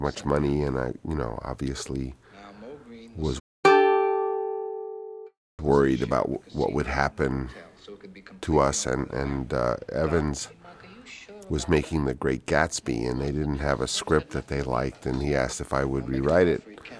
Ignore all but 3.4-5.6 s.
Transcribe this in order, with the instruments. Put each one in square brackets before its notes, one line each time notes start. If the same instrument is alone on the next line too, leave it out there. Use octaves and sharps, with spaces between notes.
[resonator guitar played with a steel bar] G4 A4